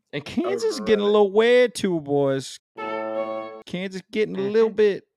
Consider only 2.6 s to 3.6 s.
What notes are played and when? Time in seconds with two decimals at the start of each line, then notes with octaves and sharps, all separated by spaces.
2.78 A2 A4
3.16 C#5